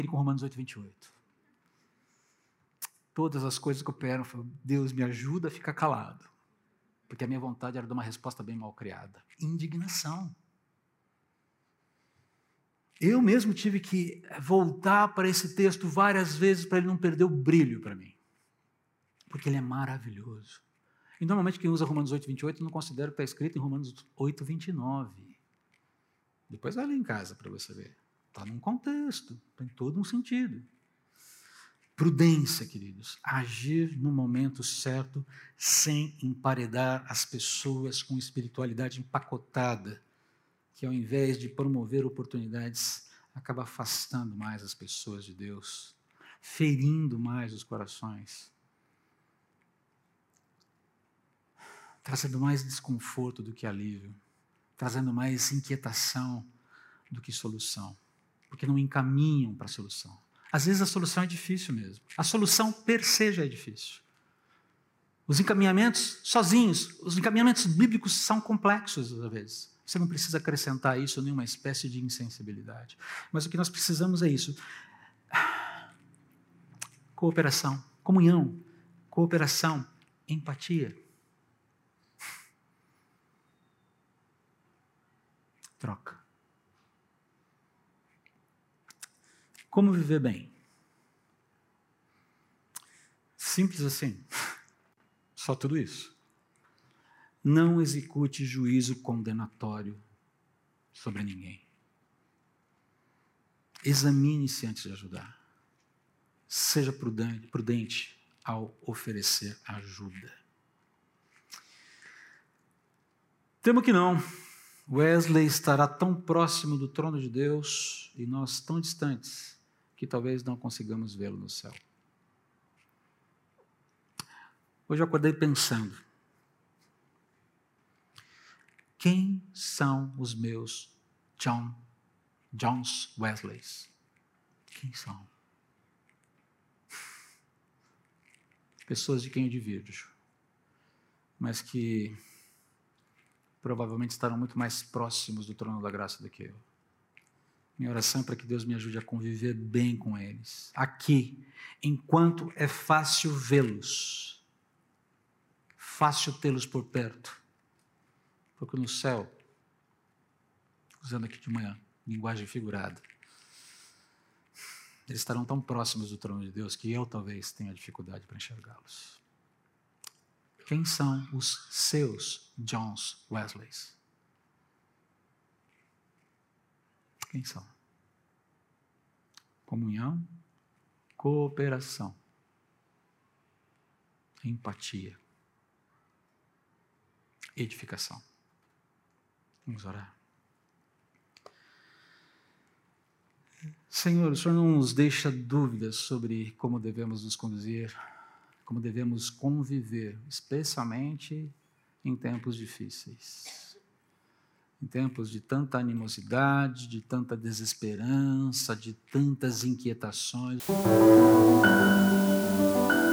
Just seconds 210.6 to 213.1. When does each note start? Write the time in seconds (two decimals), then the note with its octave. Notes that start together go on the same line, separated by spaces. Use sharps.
210.69 G3
210.85 A2
211.00 A2
211.16 B3
211.32 A2
211.48 B3
211.63 G2 F#6
211.79 G2
211.95 G2
212.11 G2
212.27 D4
212.43 G2
212.58 D4
212.75 B3
212.90 E4 F#6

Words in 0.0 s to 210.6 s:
ele com Romanos 8, 28. Todas as coisas que operam, Deus me ajuda a ficar calado. Porque a minha vontade era dar uma resposta bem mal criada. Indignação. Eu mesmo tive que voltar para esse texto várias vezes para ele não perder o brilho para mim. Porque ele é maravilhoso. E normalmente quem usa Romanos 8, 28 não considera que está escrito em Romanos 8, 29. Depois vai ler em casa para você ver. Está num contexto, tem todo um sentido. Prudência, queridos. Agir no momento certo, sem emparedar as pessoas com espiritualidade empacotada que ao invés de promover oportunidades, acaba afastando mais as pessoas de Deus, ferindo mais os corações, trazendo mais desconforto do que alívio, trazendo mais inquietação do que solução, porque não encaminham para a solução. Às vezes a solução é difícil mesmo. A solução per se já é difícil. Os encaminhamentos sozinhos, os encaminhamentos bíblicos são complexos às vezes. Você não precisa acrescentar isso nenhuma espécie de insensibilidade. Mas o que nós precisamos é isso: cooperação, comunhão, cooperação, empatia. Troca. Como viver bem? Simples assim. Só tudo isso não execute juízo condenatório sobre ninguém. Examine-se antes de ajudar. Seja prudente, prudente ao oferecer ajuda. Temo que não. Wesley estará tão próximo do trono de Deus e nós tão distantes que talvez não consigamos vê-lo no céu. Hoje eu acordei pensando quem são os meus John, Johns Wesleys? Quem são? Pessoas de quem eu divirjo, mas que provavelmente estarão muito mais próximos do trono da graça do que eu. Minha oração é para que Deus me ajude a conviver bem com eles, aqui, enquanto é fácil vê-los, fácil tê-los por perto, porque no céu, usando aqui de manhã, linguagem figurada, eles estarão tão próximos do trono de Deus que eu talvez tenha dificuldade para enxergá-los. Quem são os seus Johns Wesleys? Quem são? Comunhão, cooperação, empatia, edificação. Vamos orar. Senhor, o Senhor não nos deixa dúvidas sobre como devemos nos conduzir, como devemos conviver, especialmente em tempos difíceis em tempos de tanta animosidade, de tanta desesperança, de tantas inquietações.